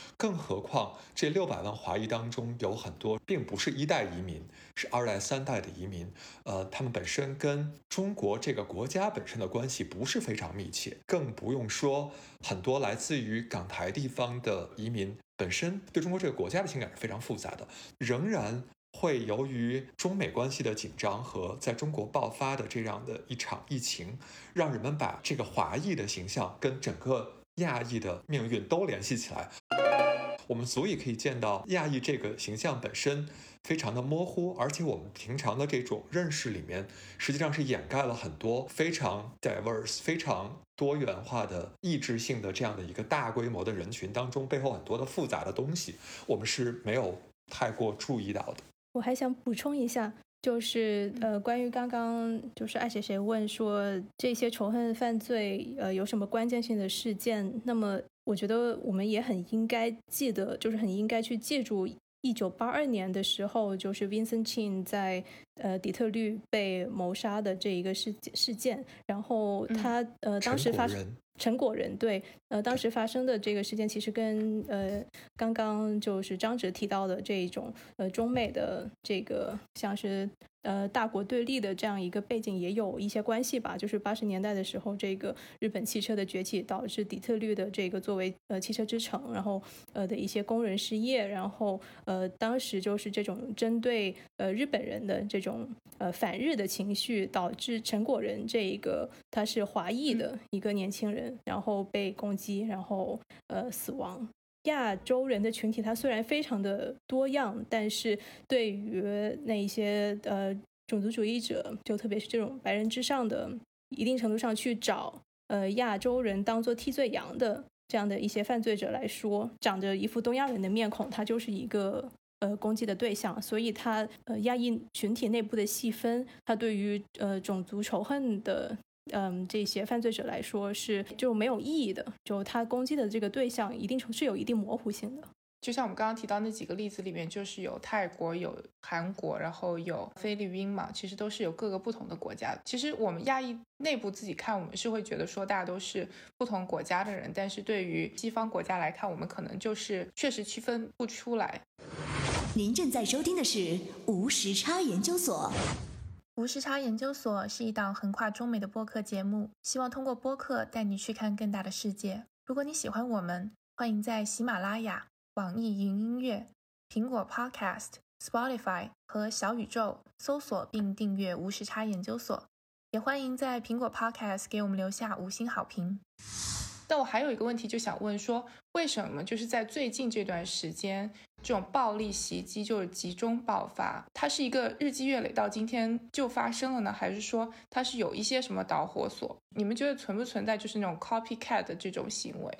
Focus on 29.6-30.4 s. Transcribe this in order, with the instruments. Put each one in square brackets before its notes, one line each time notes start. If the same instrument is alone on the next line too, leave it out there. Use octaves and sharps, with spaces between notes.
[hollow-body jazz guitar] F5
C#5
D5
G#5
D5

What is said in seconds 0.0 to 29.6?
更何况这六百万华裔当中有很多并不是一代移民，是二代、三代的移民。呃，他们本身跟中国这个国家本身的关系不是非常密切，更不用说很多来自于港台地方的移民本身对中国这个国家的情感是非常复杂的，仍然。会由于中美关系的紧张和在中国爆发的这样的一场疫情，让人们把这个华裔的形象跟整个亚裔的命运都联系起来。